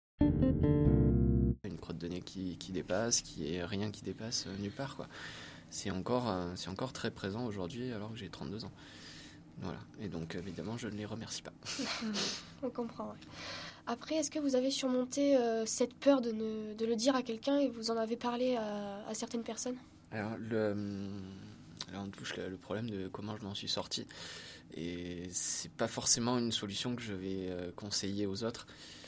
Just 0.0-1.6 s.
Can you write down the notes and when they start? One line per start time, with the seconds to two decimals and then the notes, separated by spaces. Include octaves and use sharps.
0.21 F1 D#2 D3 D4
0.42 C4
0.63 D3
0.85 C2 A#2